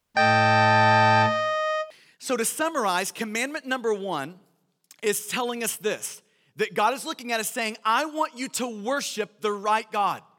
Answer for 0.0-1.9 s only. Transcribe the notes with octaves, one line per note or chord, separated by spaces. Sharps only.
A2 A4 D#5 G5 A5